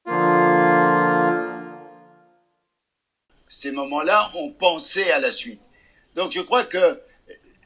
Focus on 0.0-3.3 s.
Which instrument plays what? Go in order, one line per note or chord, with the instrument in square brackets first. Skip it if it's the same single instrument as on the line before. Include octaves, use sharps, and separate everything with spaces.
[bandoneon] D3 F3 A#3 F4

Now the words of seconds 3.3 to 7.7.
ces moments-là, on pensait à la suite. Donc je crois que